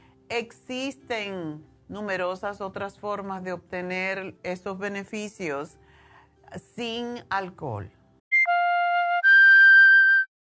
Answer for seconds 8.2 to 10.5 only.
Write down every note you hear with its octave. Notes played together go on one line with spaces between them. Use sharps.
C7
F5
G6